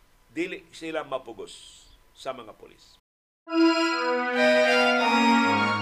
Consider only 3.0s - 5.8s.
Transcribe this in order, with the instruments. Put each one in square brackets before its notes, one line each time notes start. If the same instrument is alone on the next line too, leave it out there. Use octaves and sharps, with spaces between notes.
[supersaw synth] E4 F6 D#7
B3
[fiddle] D#5 G5
F5
[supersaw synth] A#3 C#4 [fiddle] A#4 D#6
[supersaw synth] G#2 C#6 F6